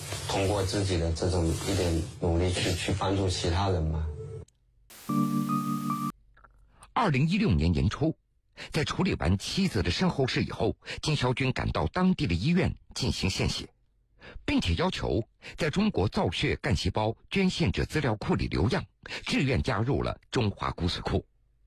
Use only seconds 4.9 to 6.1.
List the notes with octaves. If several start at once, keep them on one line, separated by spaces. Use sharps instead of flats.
D3 G3 A#3 D4 D6
D#6
D6